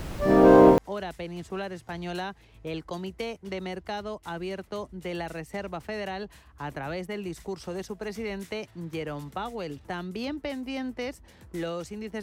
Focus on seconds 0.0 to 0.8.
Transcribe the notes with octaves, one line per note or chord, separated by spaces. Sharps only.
C3 D#3 G3 A#3 D#4 D5
C5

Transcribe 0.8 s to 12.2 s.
hora peninsular española, el Comité de Mercado Abierto de la Reserva Federal a través del discurso de su presidente Jerome Powell. También pendientes los índices